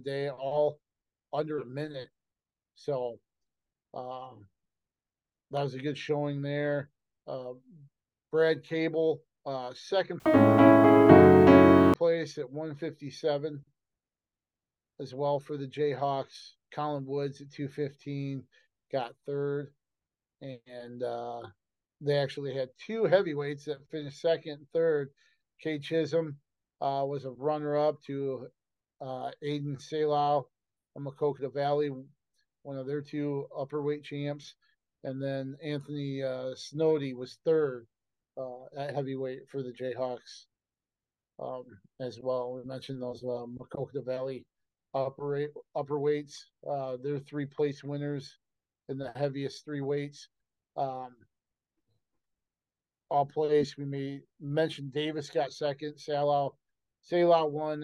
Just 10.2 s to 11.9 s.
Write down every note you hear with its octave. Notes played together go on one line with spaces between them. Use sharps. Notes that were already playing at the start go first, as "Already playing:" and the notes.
D#4
A2 G#3 C#4
C#4 E4
E4 G#4
F#2 C#3 F#3 A3 D#4 F#4
C#4 E4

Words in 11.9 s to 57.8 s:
place at 157 as well for the Jayhawks. Colin Woods at 215 got third. And uh, they actually had two heavyweights that finished second and third. Kay Chisholm uh, was a runner up to uh, Aiden Salau from Valley, one of their two upper weight champs. And then Anthony uh, Snowdy was third uh, at heavyweight for the Jayhawks um, as well. We mentioned those uh, Maquoketa Valley upper, upper weights. Uh, they're three place winners in the heaviest three weights. Um, all place. We may mention Davis got second. Salau, Salau won